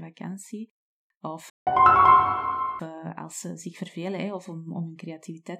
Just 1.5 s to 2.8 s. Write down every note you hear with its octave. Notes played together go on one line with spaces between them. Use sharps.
F#5
C6
E6
C#6
C6